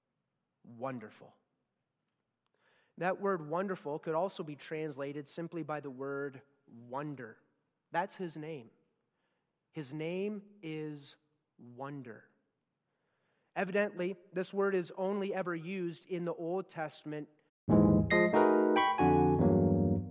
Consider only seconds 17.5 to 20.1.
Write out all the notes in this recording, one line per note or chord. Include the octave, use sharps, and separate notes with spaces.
A#1 D#2 G#2 E3 G#3
F3 G#3 D#5 A#6 C7
A3 D#4 F#4 G#4 A#4 B4
G5 B5 C#6
F2 D3 F#4 G#5
E2 G2 F#3 A#3